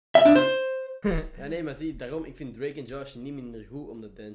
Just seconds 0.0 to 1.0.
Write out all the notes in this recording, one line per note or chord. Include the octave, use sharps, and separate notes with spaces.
E5
D4
C5